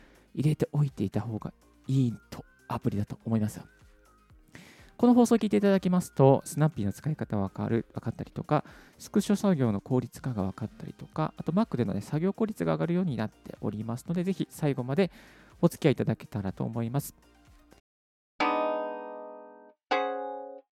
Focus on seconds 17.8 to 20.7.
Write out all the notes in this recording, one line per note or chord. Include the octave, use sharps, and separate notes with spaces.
G#3 B3 D4 D#4
C#4 G#4 C5 F#5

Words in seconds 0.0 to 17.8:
入れておいていた方がいいとアプリだと思います。この放送を聞いていただきますと、スナッピーの使い方がわかる、分かったりとか、スクショ作業の効率化が分かったりとか、あと Mac での、ね、作業効率が上がるようになっておりますので、ぜひ最後まで お付き合いいただけたらと思います。